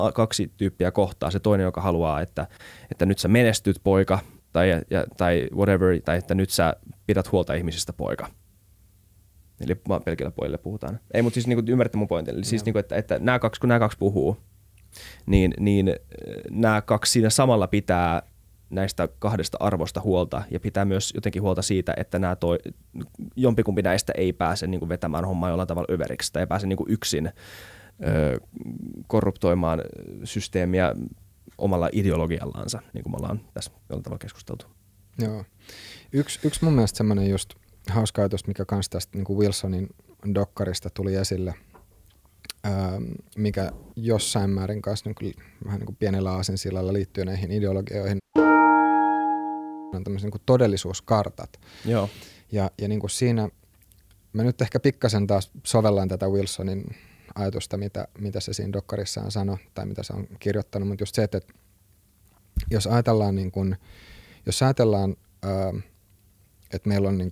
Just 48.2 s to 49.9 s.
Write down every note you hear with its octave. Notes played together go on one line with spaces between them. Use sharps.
D#4 A#4 G#5